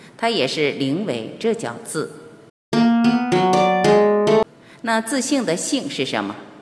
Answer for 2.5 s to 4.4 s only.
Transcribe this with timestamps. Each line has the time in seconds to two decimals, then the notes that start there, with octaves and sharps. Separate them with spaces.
2.73 A#3
3.04 B3
3.32 F#3
3.53 D5
3.84 G#3
4.27 A3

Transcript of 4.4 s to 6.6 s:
那自性的性是什么？